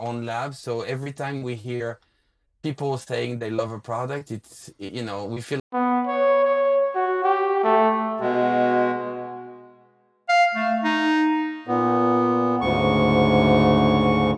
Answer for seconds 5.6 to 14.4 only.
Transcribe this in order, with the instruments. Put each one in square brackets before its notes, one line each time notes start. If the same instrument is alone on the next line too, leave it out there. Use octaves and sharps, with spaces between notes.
[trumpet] B3
C#5
C#5
F#4
G4
A3
[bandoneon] B2 G#3 [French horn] F#4
[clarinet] F5
A3
D#4
[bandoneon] A#2 B3
D2 G#2 C#3 C#6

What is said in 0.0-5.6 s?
own lab. So every time we hear people saying they love a product it's you know we feel